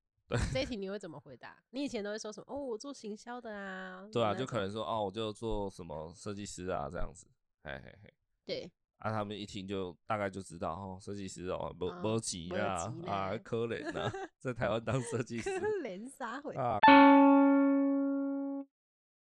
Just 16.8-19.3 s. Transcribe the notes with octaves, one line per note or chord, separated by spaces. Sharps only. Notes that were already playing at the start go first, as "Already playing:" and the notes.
C#4 A5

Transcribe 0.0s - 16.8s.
对，这一题你会怎么回答？你以前都会说什么？哦，我做行销的啊。对啊，就可能说哦，我就做什么设计师啊这样子，嘿嘿嘿。对，啊，他们一听就大概就知道哦，设计师哦，不不急啊啊，可怜呐， 在台湾当设计师，可怜啥回啊？